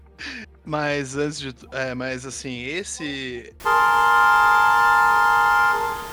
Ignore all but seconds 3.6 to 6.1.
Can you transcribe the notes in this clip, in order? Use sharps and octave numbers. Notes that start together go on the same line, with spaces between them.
G#4 A#4 A5 C6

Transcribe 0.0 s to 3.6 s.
Mas antes de. É, mas assim, esse.